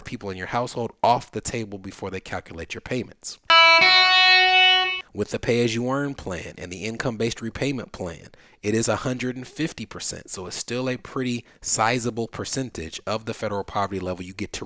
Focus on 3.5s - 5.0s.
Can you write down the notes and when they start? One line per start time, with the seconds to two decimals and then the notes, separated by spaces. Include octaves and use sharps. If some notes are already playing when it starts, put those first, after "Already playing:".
Already playing: E4
3.81 F#4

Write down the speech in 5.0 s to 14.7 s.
With the pay as you earn plan and the income based repayment plan, it is 150%. So it's still a pretty sizable percentage of the federal poverty level you get to